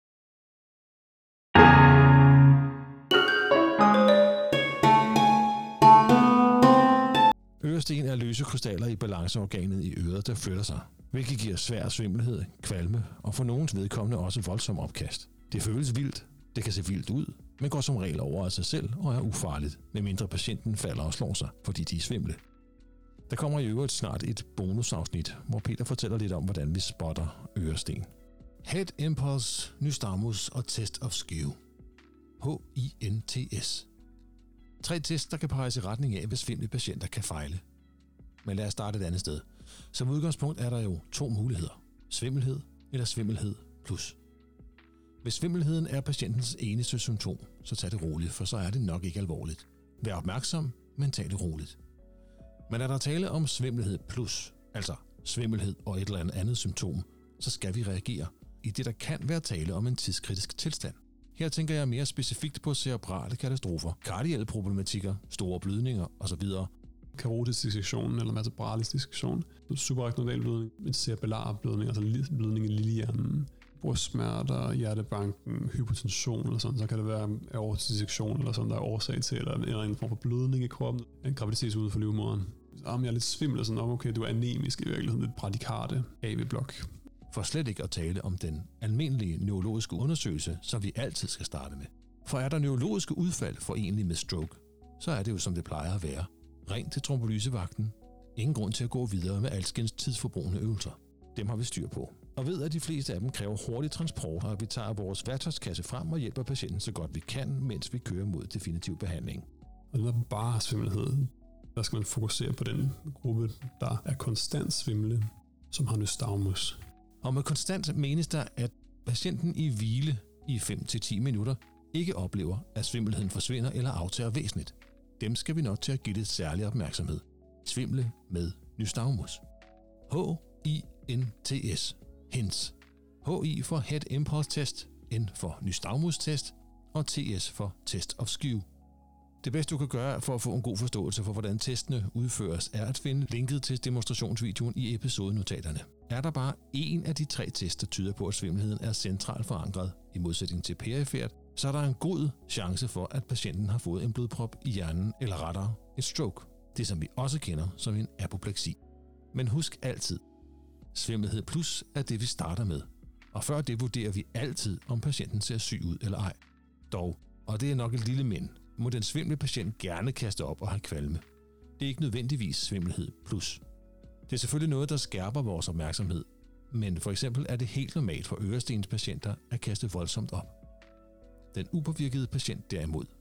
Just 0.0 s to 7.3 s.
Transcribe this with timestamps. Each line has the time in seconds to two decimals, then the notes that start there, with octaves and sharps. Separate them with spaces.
1.55 E2 C#3 G#4 G#5 A#5
3.11 F#4 G#4 F6 F#7
3.28 G6
3.51 E4 C#5
3.79 G#3 D#6
3.94 C5
4.08 D5
4.53 C#5
4.83 A3
5.16 G#5
5.82 A3
6.09 B3
6.62 C4
7.15 A5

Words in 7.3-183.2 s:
Øresten er løse krystaller i balanceorganet i øret, der flytter sig, hvilket giver svær svimmelhed, kvalme og for nogens vedkommende også voldsom opkast. Det føles vildt, det kan se vildt ud, men går som regel over af sig selv og er ufarligt, medmindre patienten falder og slår sig, fordi de er svimle. Der kommer i øvrigt snart et bonusafsnit, hvor Peter fortæller lidt om, hvordan vi spotter øresten. Head Impulse, Nystamus og Test of Skew. H-I-N-T-S. Tre tests, der kan peges i retning af, hvis svimle patienter kan fejle. Men lad os starte et andet sted. Som udgangspunkt er der jo to muligheder. Svimmelhed eller svimmelhed plus. Hvis svimmelheden er patientens eneste symptom, så tag det roligt, for så er det nok ikke alvorligt. Vær opmærksom, men tag det roligt. Men er der tale om svimmelhed plus, altså svimmelhed og et eller andet andet symptom, så skal vi reagere, i det der kan være tale om en tidskritisk tilstand. Her tænker jeg mere specifikt på cerebrale katastrofer, kardielle problematikker, store blødninger osv., karotisk dissektion eller vertebralis dissektion, subarachnoidal blødning, en cerebellar blødning, altså blødning i lillehjernen, brystsmerter, hjertebanken, hypotension eller sådan, så kan det være aortisk dissektion eller sådan, der er årsag til, eller en eller anden form for blødning i kroppen, en graviditet uden for livmoderen. Om ah, jeg er lidt svimmel, sådan, okay, du er anemisk i virkeligheden, lidt bradikarte, AV-blok. For slet ikke at tale om den almindelige neurologiske undersøgelse, som vi altid skal starte med. For er der neurologiske udfald forenlige med stroke, så er det jo som det plejer at være. Ring til trombolysevagten. Ingen grund til at gå videre med alskens tidsforbrugende øvelser. Dem har vi styr på. Og ved, at de fleste af dem kræver hurtig transport, og at vi tager vores værktøjskasse frem og hjælper patienten så godt vi kan, mens vi kører mod definitiv behandling. Og det er bare svimmelhed. Der skal man fokusere på den gruppe, der er konstant svimle, som har nystagmus. Og med konstant menes der, at patienten i hvile i 5-10 minutter ikke oplever, at svimmelheden forsvinder eller aftager væsentligt. Dem skal vi nok til at give lidt særlig opmærksomhed. Svimle med nystagmus. H-I-N-T-S. HINTS. HI for Head Impulse Test, N for nystagmus test og TS for Test of Skew. Det bedste du kan gøre for at få en god forståelse for, hvordan testene udføres, er at finde linket til demonstrationsvideoen i episodenotaterne. Er der bare én af de tre tests, der tyder på, at svimmelheden er centralt forankret, i modsætning til perifert, så er der en god chance for, at patienten har fået en blodprop i hjernen, eller rettere et stroke. Det som vi også kender som en apopleksi. Men husk altid, svimmelhed plus er det, vi starter med. Og før det vurderer vi altid, om patienten ser syg ud eller ej. Dog, og det er nok et lille men, må den svimle patient gerne kaste op og have kvalme. Det er ikke nødvendigvis svimmelhed plus. Det er selvfølgelig noget, der skærper vores opmærksomhed, men for eksempel er det helt normalt for ørestens patienter at kaste voldsomt op. Den upåvirkede patient derimod